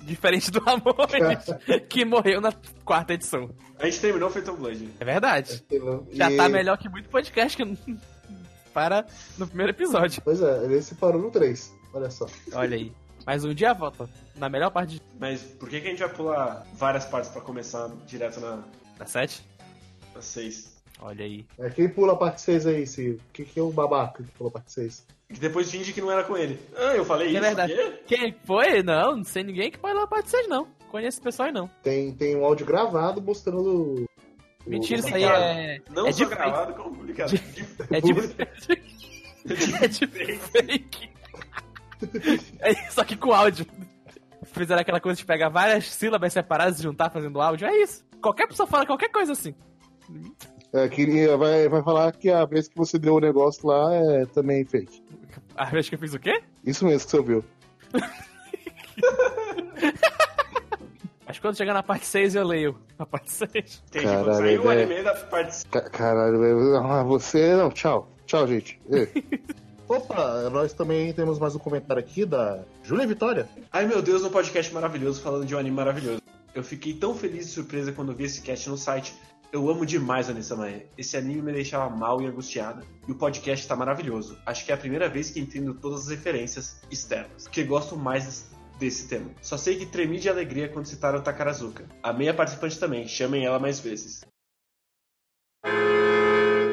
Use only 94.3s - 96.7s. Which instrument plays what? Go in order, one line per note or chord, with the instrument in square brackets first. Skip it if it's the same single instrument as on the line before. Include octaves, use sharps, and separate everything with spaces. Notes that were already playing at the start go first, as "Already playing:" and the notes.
[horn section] A2 F3 A3 G#4